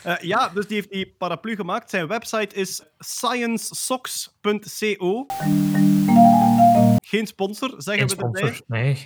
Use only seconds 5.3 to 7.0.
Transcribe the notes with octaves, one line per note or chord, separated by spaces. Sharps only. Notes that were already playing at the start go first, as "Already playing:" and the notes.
Already playing: G5
D#3 G3 D4
D#3 G3 D4
A#2 G3 A#3 G5
F5
G5
G#5
A#2 G3 A#3 G5
F5
A#2 G3 A#3 D#5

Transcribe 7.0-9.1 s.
Geen sponsor, zeggen Geen we erbij. sponsor, nee.